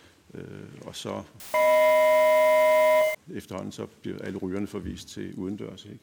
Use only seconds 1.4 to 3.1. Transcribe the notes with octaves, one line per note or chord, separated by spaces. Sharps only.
D#5 B5 C7